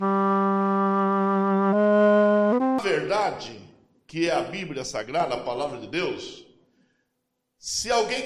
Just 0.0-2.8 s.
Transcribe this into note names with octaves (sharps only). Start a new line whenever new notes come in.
G3
G#3
B3
C4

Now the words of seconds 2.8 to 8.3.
verdade, que é a Bíblia Sagrada, a palavra de Deus, se alguém